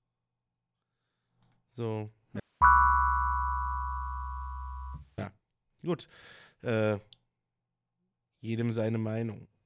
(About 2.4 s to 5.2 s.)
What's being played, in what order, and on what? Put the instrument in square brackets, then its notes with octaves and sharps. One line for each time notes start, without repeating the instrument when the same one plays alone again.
[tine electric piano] C2 B5 C#6 D6 E6 F#6